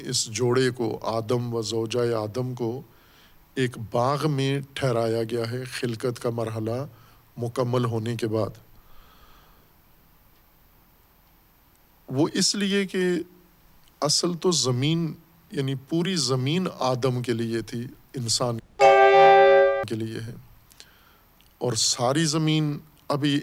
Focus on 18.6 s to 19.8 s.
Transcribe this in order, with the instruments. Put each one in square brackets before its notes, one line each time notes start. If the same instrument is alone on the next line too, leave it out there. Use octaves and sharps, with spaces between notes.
[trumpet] G4 [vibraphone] C#5 E5 G5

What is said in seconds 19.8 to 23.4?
کے لیے ہے۔ اور ساری زمین ابھی